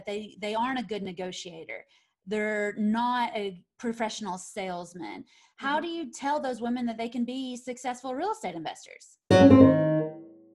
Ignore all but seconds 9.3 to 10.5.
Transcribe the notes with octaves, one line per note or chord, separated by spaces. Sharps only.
F#3
C#4
C4
D#3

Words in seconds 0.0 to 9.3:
they, they aren't a good negotiator? they're not a professional salesman. How mm-hmm. do you tell those women that they can be successful real estate investors?